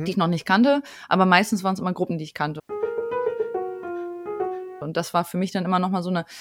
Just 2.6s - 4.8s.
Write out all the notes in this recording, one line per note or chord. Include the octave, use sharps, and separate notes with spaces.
G#4
A#4
A#4
B4
A#4
A#4
F#4
F4
G#4
F#4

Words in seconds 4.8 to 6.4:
Und das war für mich dann immer noch mal so eine,